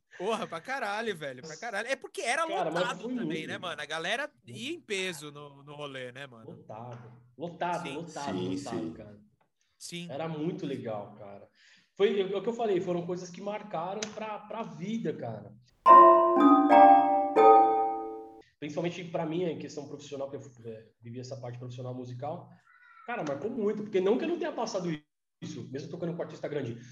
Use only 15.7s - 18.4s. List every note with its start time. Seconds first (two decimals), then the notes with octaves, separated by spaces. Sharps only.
15.86 F4 C#5 E5 A#5 C6
16.36 C#4 D4 D#6
16.70 D5 F5 G5 A#5 D6
17.36 E4 A4 C#5 G5 D#6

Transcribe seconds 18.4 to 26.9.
Principalmente pra mim, em questão profissional, que eu é, vivi essa parte profissional musical. Cara, marcou muito, porque não que eu não tenha passado isso, mesmo tocando com artista grande.